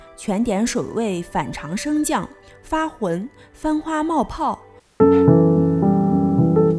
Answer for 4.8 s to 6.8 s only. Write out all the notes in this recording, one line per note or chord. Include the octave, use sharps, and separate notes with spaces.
F#2 A4
E3
F#2
G3
F#2
E3
A4